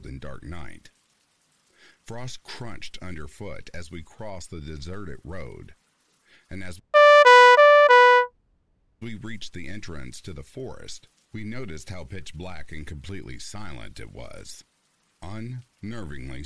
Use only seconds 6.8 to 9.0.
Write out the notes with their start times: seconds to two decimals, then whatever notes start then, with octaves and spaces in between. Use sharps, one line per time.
6.94 D5
7.25 B4
7.57 D5
7.89 B4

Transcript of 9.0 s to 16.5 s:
we reached the entrance to the forest, we noticed how pitch black and completely silent it was. Unnervingly